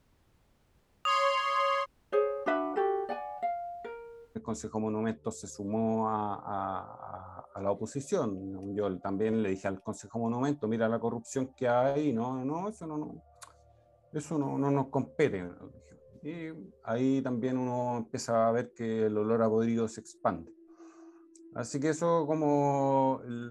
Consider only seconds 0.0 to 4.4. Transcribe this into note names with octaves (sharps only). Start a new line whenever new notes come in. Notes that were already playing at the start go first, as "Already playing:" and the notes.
C#5 C6 D#6
G#4 C5 C#5
D4 F#4 B4 E5
F#4 G4 A4
D5 F#5 G#5
F5
A#4